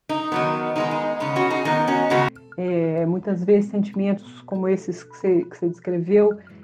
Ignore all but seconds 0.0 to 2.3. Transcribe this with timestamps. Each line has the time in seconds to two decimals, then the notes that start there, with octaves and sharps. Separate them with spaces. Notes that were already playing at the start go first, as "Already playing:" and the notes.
0.09 D#4
0.32 D#3 F#3 B3
0.76 D#3 G#3 B3 D#4
0.91 D#4
1.20 C#3 B3 D#4
1.36 C#4 F#4
1.50 D#4 G#4
1.65 D#3 B3 D#4
1.88 C#4 F#4
2.10 C#3 G#3 B3 C#4 F#4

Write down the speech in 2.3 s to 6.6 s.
é, muitas vezes sentimentos como esses que você, que você descreveu